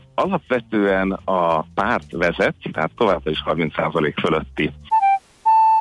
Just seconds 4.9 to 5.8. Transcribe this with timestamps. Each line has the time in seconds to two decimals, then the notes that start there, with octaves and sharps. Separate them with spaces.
4.91 A5
5.01 G5
5.46 A5